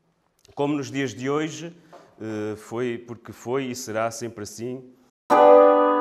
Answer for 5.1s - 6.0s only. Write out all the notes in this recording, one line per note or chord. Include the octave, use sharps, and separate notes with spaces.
B3 D4 G4 G#4